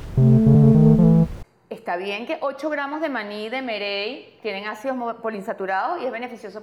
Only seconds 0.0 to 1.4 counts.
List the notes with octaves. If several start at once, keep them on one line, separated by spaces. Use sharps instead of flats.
C3 A3
C#3
D3
C#3
D#3
F3
E3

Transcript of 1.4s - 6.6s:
Está bien que 8 gramos de maní de merey tienen ácidos poliinsaturados y es beneficioso